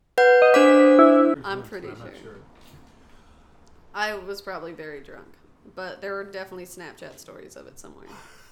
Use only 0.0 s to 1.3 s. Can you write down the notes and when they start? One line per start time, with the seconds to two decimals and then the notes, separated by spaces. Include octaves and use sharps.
0.18 B4 F#5 G6
0.42 D#5
0.54 D4 C5 D6 B6
0.99 E4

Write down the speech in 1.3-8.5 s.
It was I'm Wimps, pretty I'm sure. sure. I was probably very drunk, but there were definitely Snapchat stories of it somewhere.